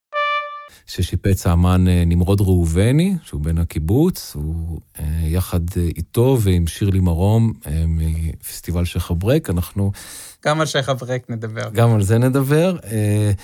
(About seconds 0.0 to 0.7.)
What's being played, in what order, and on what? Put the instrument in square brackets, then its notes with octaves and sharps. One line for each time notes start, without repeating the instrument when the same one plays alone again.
[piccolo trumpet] D5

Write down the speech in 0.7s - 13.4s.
ששיפץ האמן אה, נמרוד ראובני, שהוא בן הקיבוץ, הוא אה, יחד איתו ועם שירלי מרום אה, מפסטיבל שייח' אברק, אנחנו... גם על שייח' אברק נדבר. גם על זה נדבר.